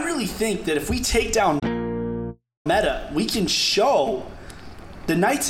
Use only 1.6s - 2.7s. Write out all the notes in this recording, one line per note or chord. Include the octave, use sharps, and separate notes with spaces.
A#1 A#2 D3 A#3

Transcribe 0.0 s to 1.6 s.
really think that if we take down